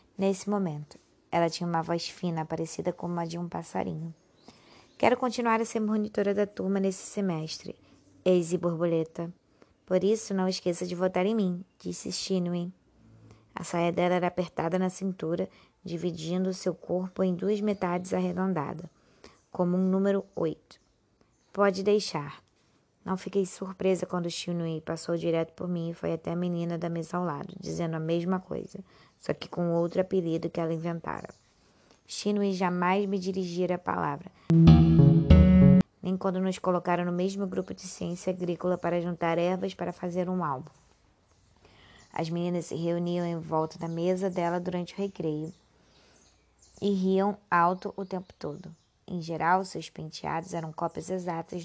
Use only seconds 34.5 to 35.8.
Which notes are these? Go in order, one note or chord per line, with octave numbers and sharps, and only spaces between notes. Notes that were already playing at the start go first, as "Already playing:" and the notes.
Already playing: E3
D#2
C#3
D#2 F#3
C#3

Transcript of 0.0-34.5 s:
Nesse momento, ela tinha uma voz fina, parecida com a de um passarinho. Quero continuar a ser monitora da turma nesse semestre, Eise Borboleta. Por isso, não esqueça de votar em mim, disse Shinwin. A saia dela era apertada na cintura, dividindo seu corpo em duas metades arredondadas, como um número oito. Pode deixar. Não fiquei surpresa quando Shinui passou direto por mim e foi até a menina da mesa ao lado, dizendo a mesma coisa, só que com outro apelido que ela inventara. Shinui jamais me dirigira a palavra,